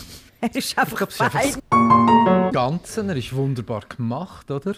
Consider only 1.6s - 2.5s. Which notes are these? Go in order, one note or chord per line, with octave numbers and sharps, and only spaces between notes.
A#2 C#6
A#2 C6
A3 A#5
F#3